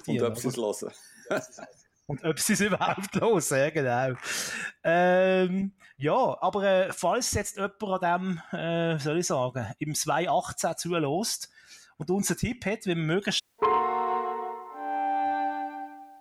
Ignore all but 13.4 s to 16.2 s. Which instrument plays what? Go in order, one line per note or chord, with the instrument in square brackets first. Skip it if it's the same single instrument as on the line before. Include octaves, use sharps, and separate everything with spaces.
[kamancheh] A#3 F#4 [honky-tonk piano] A4 A#5 C6
[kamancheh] D4 G5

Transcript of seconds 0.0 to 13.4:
hören. Die, Und ob sie es hören. Und ob sie es überhaupt hören, ja, genau. Ähm, ja, aber äh, falls jetzt jemand an dem, äh, soll ich sagen, im 2018 zulässt, und unser Tipp hat, wenn man möglichst